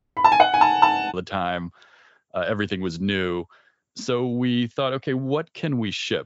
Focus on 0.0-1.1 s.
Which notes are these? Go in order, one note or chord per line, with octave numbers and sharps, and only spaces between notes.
B5
A5
G#5
F#5
G#5
A5
A5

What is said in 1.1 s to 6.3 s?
the time. Uh, everything was new. So we thought, okay, what can we ship?